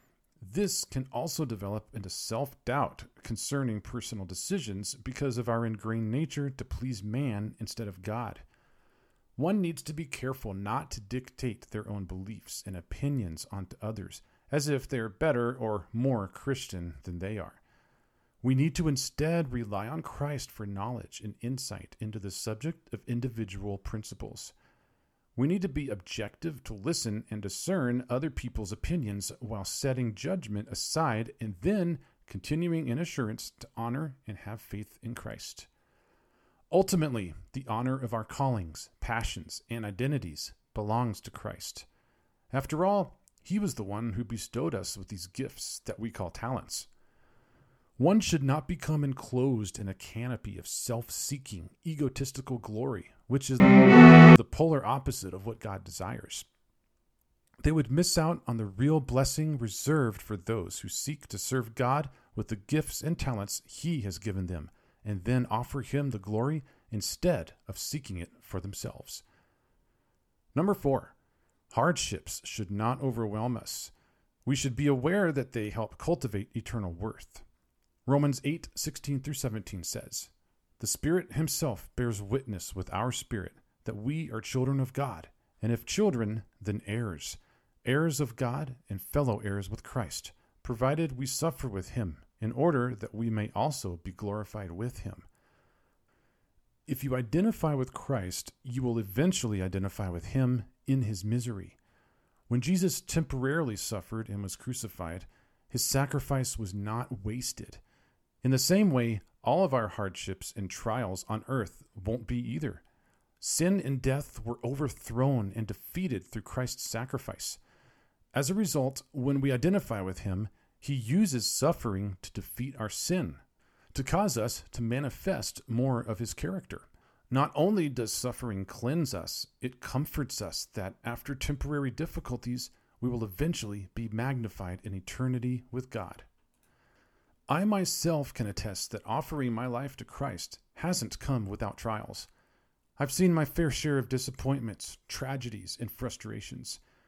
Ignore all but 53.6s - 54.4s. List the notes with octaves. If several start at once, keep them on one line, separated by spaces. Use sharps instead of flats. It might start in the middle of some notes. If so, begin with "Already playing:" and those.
Already playing: C3 G3 C4
E3 B3 F#4 A4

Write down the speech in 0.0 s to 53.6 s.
This can also develop into self doubt concerning personal decisions because of our ingrained nature to please man instead of God. One needs to be careful not to dictate their own beliefs and opinions onto others as if they're better or more Christian than they are. We need to instead rely on Christ for knowledge and insight into the subject of individual principles. We need to be objective to listen and discern other people's opinions while setting judgment aside and then continuing in assurance to honor and have faith in Christ. Ultimately, the honor of our callings, passions, and identities belongs to Christ. After all, He was the one who bestowed us with these gifts that we call talents. One should not become enclosed in a canopy of self seeking, egotistical glory, which is